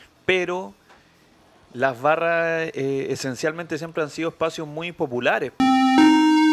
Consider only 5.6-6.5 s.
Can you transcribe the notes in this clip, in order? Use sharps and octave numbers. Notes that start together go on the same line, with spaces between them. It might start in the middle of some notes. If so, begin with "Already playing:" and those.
Already playing: C4
D#4